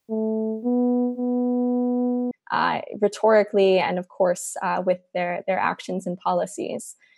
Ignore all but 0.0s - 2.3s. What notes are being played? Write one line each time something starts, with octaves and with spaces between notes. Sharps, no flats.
A3
B3
B3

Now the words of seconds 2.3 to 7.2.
uh, rhetorically and, of course, uh, with their, their actions and policies.